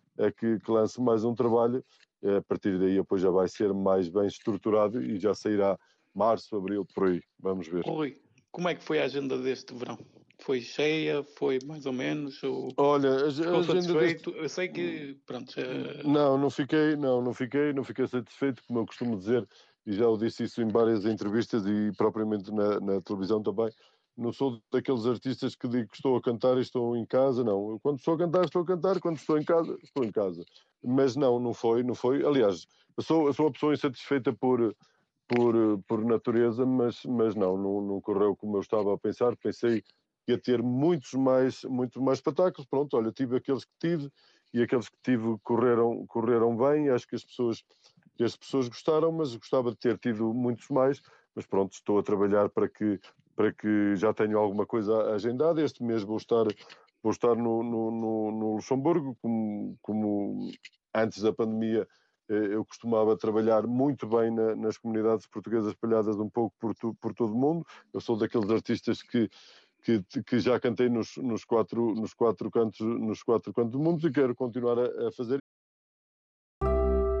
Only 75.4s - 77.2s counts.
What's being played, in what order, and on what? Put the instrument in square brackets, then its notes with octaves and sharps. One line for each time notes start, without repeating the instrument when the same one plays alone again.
[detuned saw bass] C2 [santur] G4 E5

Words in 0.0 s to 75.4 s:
é que, que lance mais um trabalho. A partir daí, depois já vai ser mais bem estruturado e já sairá março, abril, por aí. Vamos ver. Rui, como é que foi a agenda deste verão? Foi cheia? Foi mais ou menos? Ou... Olha, a, a agenda deste... Eu sei que, pronto... Não, não fiquei, não, não fiquei, não fiquei satisfeito, como eu costumo dizer, e já o disse isso em várias entrevistas e propriamente na, na televisão também, não sou daqueles artistas que digo que estou a cantar e estou em casa, não. Eu, quando estou a cantar, estou a cantar, quando estou em casa, estou em casa. Mas não, não foi, não foi. Aliás, eu sou, eu sou uma pessoa insatisfeita por, por, por natureza, mas, mas não, não, não correu como eu estava a pensar. Pensei que ia ter muitos mais, muitos mais espetáculos. Pronto, olha, tive aqueles que tive e aqueles que tive correram, correram bem. Acho que as pessoas, que as pessoas gostaram, mas gostava de ter tido muitos mais. Mas pronto, estou a trabalhar para que, para que já tenha alguma coisa agendada. Este mês vou estar, vou estar no, no, no, no Luxemburgo, como, como antes da pandemia eh, eu costumava trabalhar muito bem na, nas comunidades portuguesas espalhadas um pouco por, tu, por todo o mundo. Eu sou daqueles artistas que, que, que já cantei nos, nos, quatro, nos, quatro cantos, nos quatro cantos do mundo e quero continuar a, a, fazer